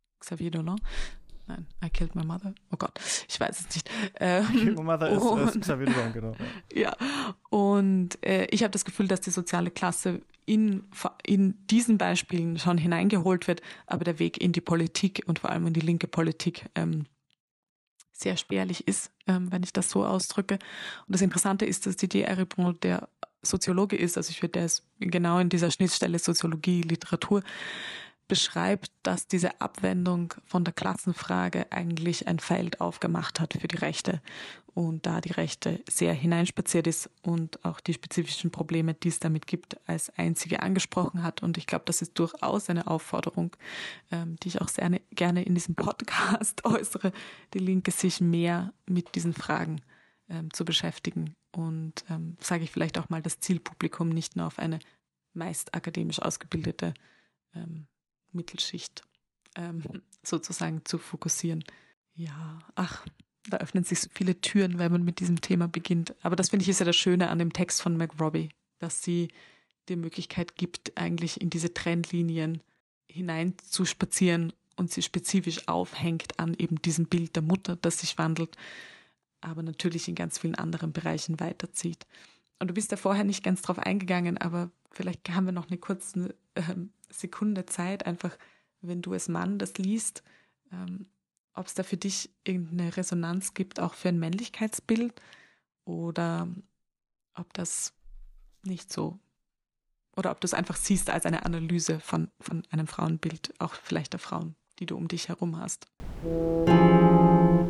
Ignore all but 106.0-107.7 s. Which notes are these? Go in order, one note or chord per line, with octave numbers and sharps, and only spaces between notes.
G#1 E3
E3 F3 G3 C#4 G#4